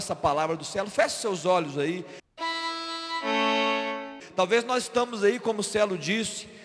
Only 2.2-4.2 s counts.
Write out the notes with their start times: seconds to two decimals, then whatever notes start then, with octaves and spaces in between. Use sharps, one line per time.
2.39 E4 B5
3.22 A3 C#4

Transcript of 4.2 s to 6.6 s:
Talvez nós estamos aí, como o Celo disse